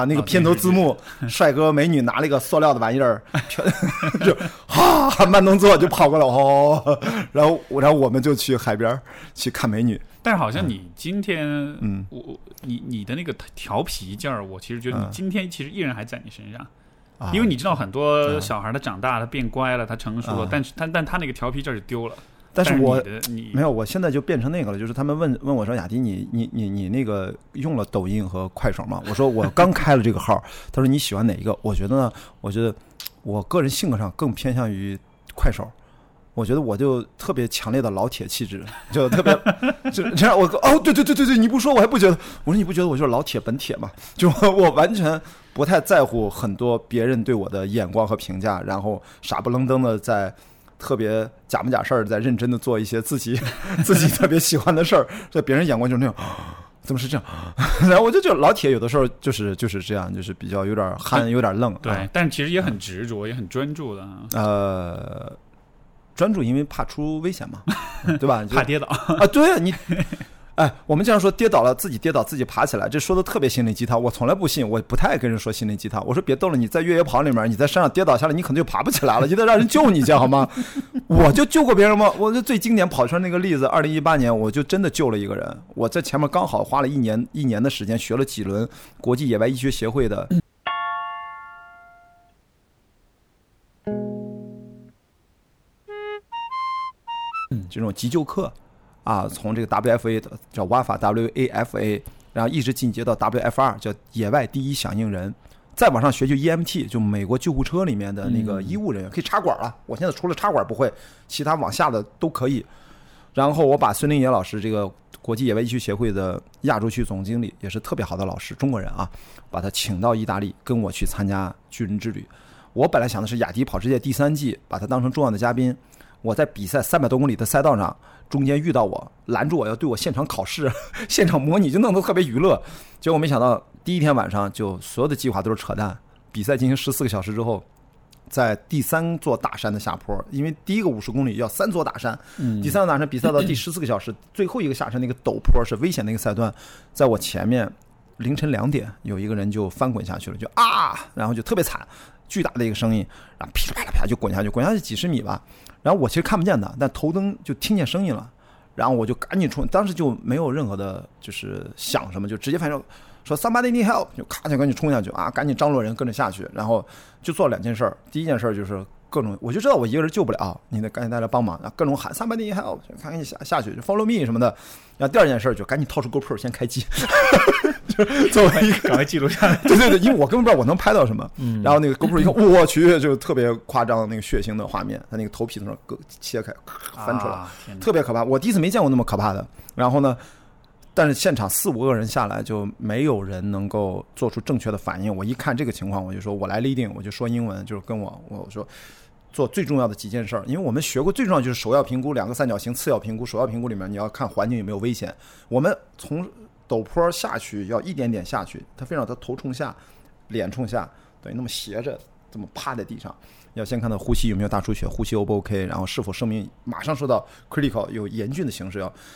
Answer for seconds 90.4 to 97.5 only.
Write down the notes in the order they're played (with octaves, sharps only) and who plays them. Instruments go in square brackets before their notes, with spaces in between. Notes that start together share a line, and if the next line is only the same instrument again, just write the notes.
[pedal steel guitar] F5 A5 C#6
[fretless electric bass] B2 G#3
[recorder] G#4
A#5
C6
A#5
E6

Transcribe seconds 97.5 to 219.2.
这种急救课，啊，从这个 WFA 的叫 WAFA WAFA，然后一直进阶到 WFR 叫野外第一响应人。再往上学就 EMT，就美国救护车里面的那个医务人员可以插管了。我现在除了插管不会，其他往下的都可以。然后我把孙林野老师，这个国际野外医学协会的亚洲区总经理，也是特别好的老师，中国人啊，把他请到意大利跟我去参加巨人之旅。我本来想的是雅迪跑世界第三季，把他当成重要的嘉宾。我在比赛三百多公里的赛道上，中间遇到我，拦住我要对我现场考试、现场模拟，就弄得特别娱乐。结果没想到第一天晚上就所有的计划都是扯淡。比赛进行十四个小时之后，在第三座大山的下坡，因为第一个五十公里要三座大山，第三座大山比赛到第 十四个小时，最后一个下山那个陡坡是危险的一个赛段，在我前面凌晨两点有一个人就翻滚下去了，就啊，然后就特别惨，巨大的一个声音，然后噼里啪啦啪就滚下去，滚下去几十米吧。然后我其实看不见他，但头灯就听见声音了，然后我就赶紧冲，当时就没有任何的，就是想什么，就直接反正 说 somebody need help，就咔就赶紧冲下去啊，赶紧张罗人跟着下去，然后 就做了两件事。第一件事就是各种，我就知道我一个人救不了，你得赶紧带来帮忙，然后各种喊 somebody need help，赶紧下下去就 follow me 什么的。然后第二件事就赶紧掏出 GoPro 先开机。作为一个赶快记录下来， 对对对，因为我根本不知道我能拍到什么。嗯，然后那个 GoPro 一看，我去，就特别夸张那个血腥的画面，他那个头皮从那割切开，翻出来，特别可怕。我第一次没见过那么可怕的。然后呢，但是现场四五个人下来，就没有人能够做出正确的反应。我一看这个情况，我就说我来 leading，我就说英文，就是跟我我说 做最重要的几件事儿。因为我们学过最重要就是首要评估两个三角形，次要评估。首要评估里面你要看环境有没有危险。我们从陡坡下去要一点点下去，他非让他头冲下，脸冲下，等于那么斜着，这么趴在地上。要先看到呼吸有没有大出血，呼吸 O 不 OK，然后是否生命马上受到 critical 有严峻的形式，要